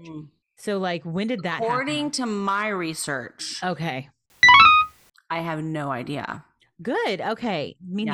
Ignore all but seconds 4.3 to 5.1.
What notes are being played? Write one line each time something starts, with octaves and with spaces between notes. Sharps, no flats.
B6
B5
C#6
E6
D#6